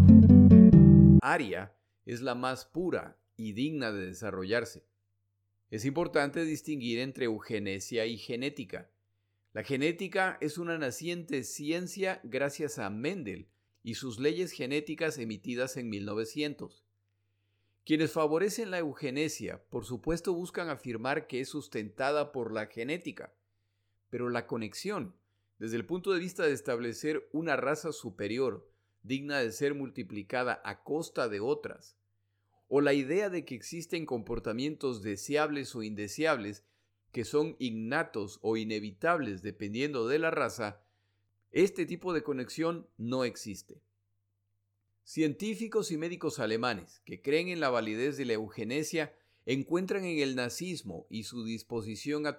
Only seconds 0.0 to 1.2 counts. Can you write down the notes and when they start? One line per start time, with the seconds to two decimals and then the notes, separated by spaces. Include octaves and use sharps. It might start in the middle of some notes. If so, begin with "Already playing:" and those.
Already playing: F#2 D3
0.08 A3 C4
0.23 A3
0.29 G3 B3
0.50 F#3 A3
0.73 E2 D3 E3 G3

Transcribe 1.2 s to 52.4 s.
aria es la más pura y digna de desarrollarse. Es importante distinguir entre eugenesia y genética. La genética es una naciente ciencia gracias a Mendel y sus leyes genéticas emitidas en 1900. Quienes favorecen la eugenesia, por supuesto, buscan afirmar que es sustentada por la genética, pero la conexión, desde el punto de vista de establecer una raza superior, digna de ser multiplicada a costa de otras, o la idea de que existen comportamientos deseables o indeseables que son innatos o inevitables dependiendo de la raza, este tipo de conexión no existe. Científicos y médicos alemanes que creen en la validez de la eugenesia encuentran en el nazismo y su disposición a